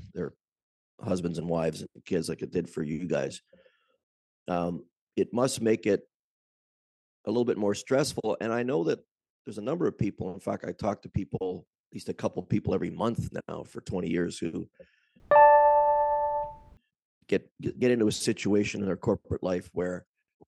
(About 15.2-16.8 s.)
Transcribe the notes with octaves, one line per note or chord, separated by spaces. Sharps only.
D5 A5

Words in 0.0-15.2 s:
their husbands and wives and kids like it did for you guys. Um, it must make it a little bit more stressful. And I know that there's a number of people. In fact, I talk to people, at least a couple of people every month now for 20 years who